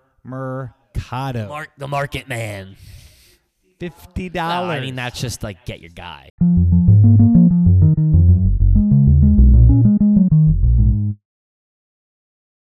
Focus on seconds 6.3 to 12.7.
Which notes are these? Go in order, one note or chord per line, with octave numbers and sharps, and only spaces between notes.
F3
F2
F3
G#2
A#3
A#3
F3
F3
F#2
D#3
D#3
F2
F#2
F#1
F#1
G#3
C#3
D#2
G#3
B1
A#2
C#4
G#3
G#3
F#3
D#3
F1
A#1
G#2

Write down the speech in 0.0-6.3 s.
Mercado. Mark the market man. $50. No, I mean, that's just like get your guy.